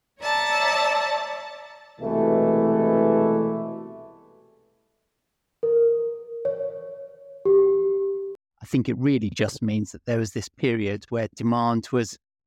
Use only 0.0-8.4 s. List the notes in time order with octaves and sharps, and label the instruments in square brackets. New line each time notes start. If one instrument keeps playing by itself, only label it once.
[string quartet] C#5 D5 E5 A5 A#5
[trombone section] C2 B2 E3 G#3 A3
[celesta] A#4
C#5
G4